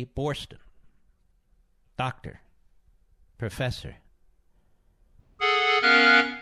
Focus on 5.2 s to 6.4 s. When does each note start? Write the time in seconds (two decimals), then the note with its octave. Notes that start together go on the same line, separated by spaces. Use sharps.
5.40 G#4 A4 F#5
5.82 B3 C#4 A#4 F5 F6 F#6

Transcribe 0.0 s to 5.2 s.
Boorstin, doctor, professor,